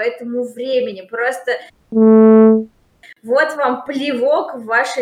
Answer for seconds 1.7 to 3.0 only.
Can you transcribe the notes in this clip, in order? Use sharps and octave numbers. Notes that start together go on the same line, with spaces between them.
A3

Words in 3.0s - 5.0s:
вот вам плевок в ваше